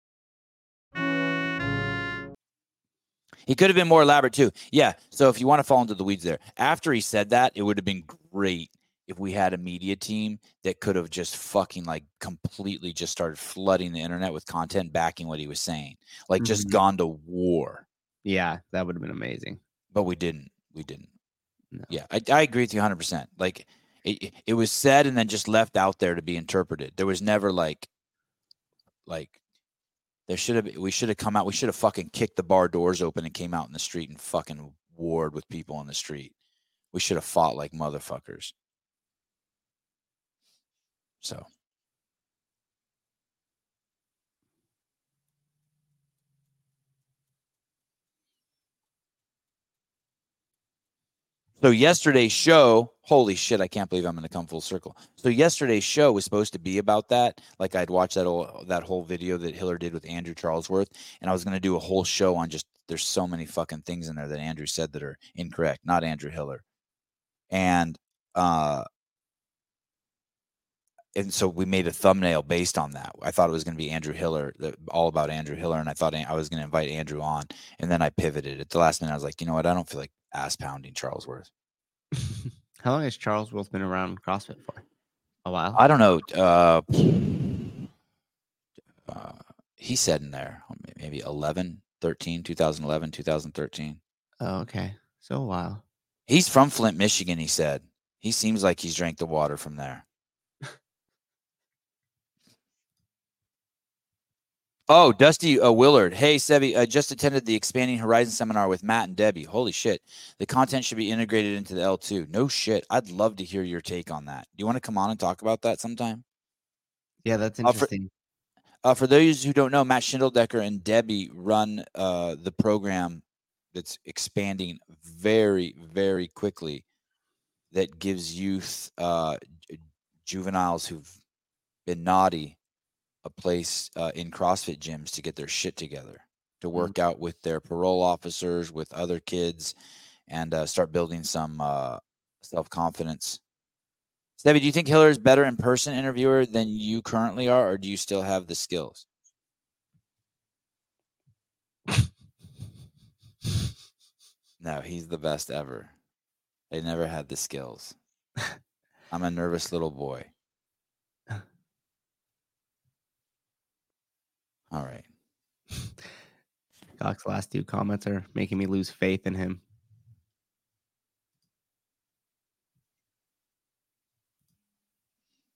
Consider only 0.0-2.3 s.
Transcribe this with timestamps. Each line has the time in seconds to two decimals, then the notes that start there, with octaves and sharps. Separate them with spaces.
0.96 E3 C#4 F#4
1.59 A1 C#3 F#3 F4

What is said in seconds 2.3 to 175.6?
He could have been more elaborate too. Yeah. So if you want to fall into the weeds there, after he said that, it would have been great if we had a media team that could have just fucking like completely just started flooding the internet with content backing what he was saying, like just mm-hmm. gone to war. Yeah, that would have been amazing. But we didn't. We didn't. No. Yeah, I, I agree with you 100%. Like it, it was said and then just left out there to be interpreted. There was never like, like there should have we should have come out. We should have fucking kicked the bar doors open and came out in the street and fucking warred with people on the street. We should have fought like motherfuckers. So So yesterday's show, holy shit, I can't believe I'm going to come full circle. So yesterday's show was supposed to be about that. Like I'd watched that whole that whole video that Hiller did with Andrew Charlesworth, and I was going to do a whole show on just there's so many fucking things in there that Andrew said that are incorrect, not Andrew Hiller. And uh and so we made a thumbnail based on that. I thought it was going to be Andrew Hiller, all about Andrew Hiller, and I thought I was going to invite Andrew on, and then I pivoted at the last minute. I was like, you know what? I don't feel like ass pounding Charlesworth. How long has Charlesworth been around CrossFit for? A while. I don't know. Uh, uh, he said in there maybe 11, 13, 2011, 2013. Oh, okay. So a while. He's from Flint, Michigan. He said he seems like he's drank the water from there. Oh, Dusty uh, Willard. Hey, Sevi, I just attended the Expanding Horizon seminar with Matt and Debbie. Holy shit. The content should be integrated into the L2. No shit. I'd love to hear your take on that. Do you want to come on and talk about that sometime? Yeah, that's interesting. Uh, for, uh, for, those who don't know, Matt Schindeldecker and Debbie run uh, the program that's expanding very, very quickly that gives youth, uh, juveniles who've been naughty a place uh, in CrossFit gyms to get their shit together, to mm. work mm-hmm. out with their parole officers, with other kids, and uh, start building some uh, self confidence. Stevie, do you think Hiller is better in person interviewer than you currently are, or do you still have the skills? no, he's the best ever. I never had the skills. I'm a nervous little boy. All right. Cox's last two comments are making me lose faith in him.